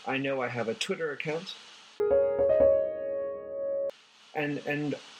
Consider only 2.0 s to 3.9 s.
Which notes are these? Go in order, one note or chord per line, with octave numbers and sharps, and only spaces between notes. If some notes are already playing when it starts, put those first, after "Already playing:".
Already playing: G#4 A#4
C#5
C#5
D#5
C#5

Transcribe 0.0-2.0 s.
I know I have a Twitter account.